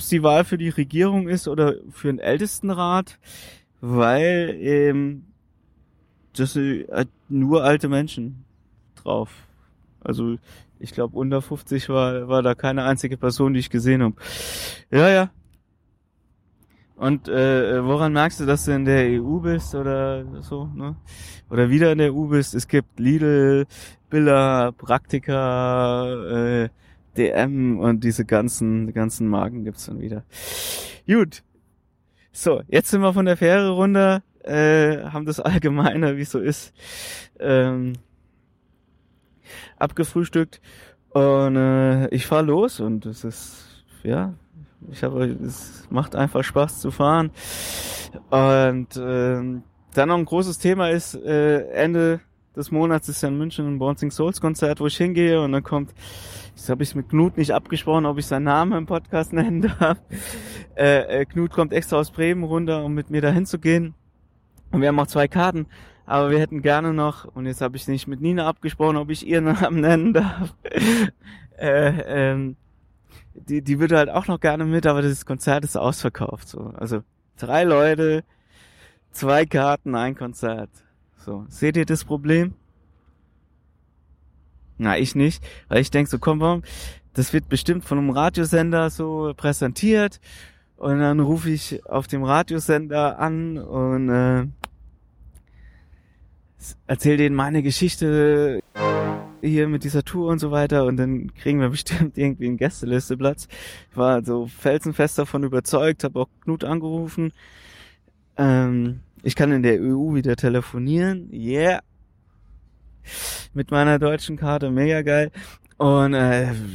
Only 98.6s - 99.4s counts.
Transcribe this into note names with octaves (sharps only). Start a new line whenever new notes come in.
G#2 D#3 C5